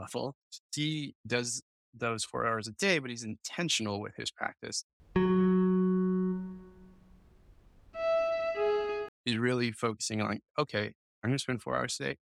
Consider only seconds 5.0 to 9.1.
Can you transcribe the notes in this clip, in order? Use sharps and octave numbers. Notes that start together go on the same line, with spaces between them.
F#3
E5
G#4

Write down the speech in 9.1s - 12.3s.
He's really focusing on, okay, I'm going to spend four hours today